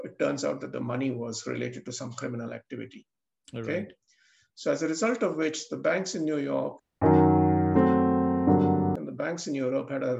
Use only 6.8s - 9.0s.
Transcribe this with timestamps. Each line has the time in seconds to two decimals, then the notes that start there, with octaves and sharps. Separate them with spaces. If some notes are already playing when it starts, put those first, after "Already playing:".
7.01 F#2 D#3 F#3
7.74 F#3 A3 C4
8.47 G2 D3 F#3 A#3